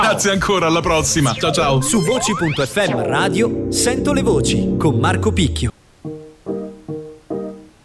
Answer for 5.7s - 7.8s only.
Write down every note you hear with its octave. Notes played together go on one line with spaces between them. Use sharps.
D#3
G3 A#3 D#4
D#3
G3 A#3 D#4